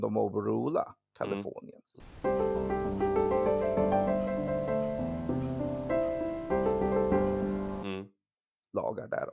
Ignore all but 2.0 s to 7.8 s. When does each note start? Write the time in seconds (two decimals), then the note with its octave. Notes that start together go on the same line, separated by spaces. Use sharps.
2.24 C2 G4 C5
2.40 A4
2.55 C2
2.70 G4
2.85 G2
3.00 G4
3.15 G3 A4
3.31 G4 C5
3.46 G2 A4 D5
3.61 C5 E5
3.77 G1 A4 D5
3.92 D5 G5
4.07 G1 C5 E5
4.27 C5 E5
4.37 D3
4.47 C5 E5
4.68 A3 C5 E5
4.98 E2
5.29 C3
5.59 D4
5.89 E4 C5 E5
6.21 E4
6.50 C2 G4 C5
6.66 A4
6.81 C2 G4
6.92 C5
6.96 A4
7.11 G1 G4 C5
7.42 G2